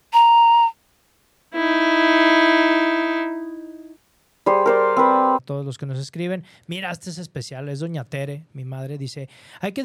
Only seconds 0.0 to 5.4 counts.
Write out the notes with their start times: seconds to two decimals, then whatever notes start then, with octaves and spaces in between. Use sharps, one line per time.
0.13 A#5
1.54 D#4 E4
4.46 G3 G#4 C5 C#6
4.66 A#4 C5 D5
4.97 C4 B4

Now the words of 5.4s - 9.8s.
todos los que nos escriben. Mira, este es especial. Es Doña Tere, mi madre. Dice: hay que